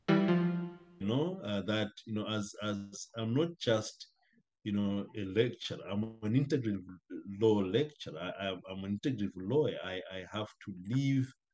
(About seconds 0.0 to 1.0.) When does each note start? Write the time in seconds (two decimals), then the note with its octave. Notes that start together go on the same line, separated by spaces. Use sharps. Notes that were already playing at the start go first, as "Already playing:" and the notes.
0.08 E3 G3
0.28 F3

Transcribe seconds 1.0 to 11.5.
know, uh, that, you know, as, as I'm not just, you know, a lecturer, I'm an integrative law lecturer. I, I'm an integrative lawyer. I, I have to live